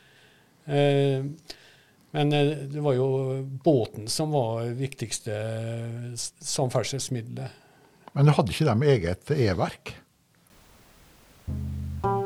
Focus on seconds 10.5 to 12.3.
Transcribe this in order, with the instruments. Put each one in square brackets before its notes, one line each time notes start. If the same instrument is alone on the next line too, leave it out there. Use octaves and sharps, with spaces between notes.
[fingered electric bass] E2 C3 G#3
[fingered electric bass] A#2 F#3 A3 [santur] G3